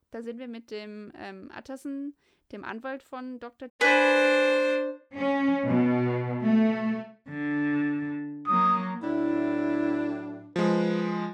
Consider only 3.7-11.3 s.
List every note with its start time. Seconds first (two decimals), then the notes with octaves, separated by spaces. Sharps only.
3.81 D4 B4 C5 G#5 B5
5.17 C#4
5.67 B2
6.44 A3
7.29 D3
8.47 F#3 A#3 D#6
9.02 A2 F#3 D4 E4
10.56 F3 G#3 B4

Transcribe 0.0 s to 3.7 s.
Da sind wir mit dem ähm, Utterson, dem Anwalt von Dr.